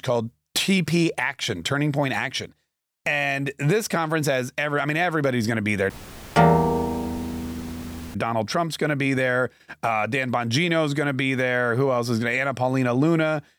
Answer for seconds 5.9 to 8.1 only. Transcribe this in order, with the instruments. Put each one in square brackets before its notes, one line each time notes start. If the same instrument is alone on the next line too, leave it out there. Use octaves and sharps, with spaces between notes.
[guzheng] E2 G3 A#3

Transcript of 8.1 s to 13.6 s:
Donald Trump's going to be there. Uh, Dan Bongino is going to be there. Who else is going to? Anna Paulina Luna